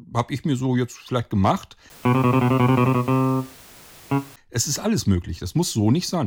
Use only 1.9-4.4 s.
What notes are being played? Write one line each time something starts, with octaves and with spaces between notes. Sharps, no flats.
B2
C3
B2
C3
B2
C3
B2
C3
B2
C3
B2
C3
C#3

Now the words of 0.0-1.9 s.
habe ich mir so jetzt vielleicht gemacht.